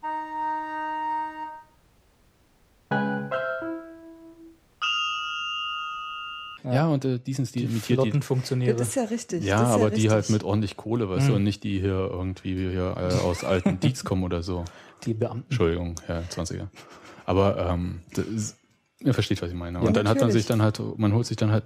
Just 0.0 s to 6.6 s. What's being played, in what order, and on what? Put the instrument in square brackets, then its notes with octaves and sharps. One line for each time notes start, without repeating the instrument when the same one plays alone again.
[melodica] D#4 A#5
[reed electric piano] C#3 G#3 B4 G5 G#5 F#6
C5 E5 F6 G6
E4
[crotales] D#6 F6 E7 F7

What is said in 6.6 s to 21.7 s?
ja, und äh, diesen Stil imitiert die. Flottenfunktionäre. Das ist ja richtig. Ja, aber die richtig. halt mit ordentlich Kohle, weißt du, Mhm. und nicht die hier irgendwie hier äh, aus alten Dietz kommen oder so. Die Beamten. Entschuldigung, Herr 20er. Aber ähm, das ist, ihr versteht, was ich meine. Und dann hat man natürlich. sich dann halt, man holt sich dann halt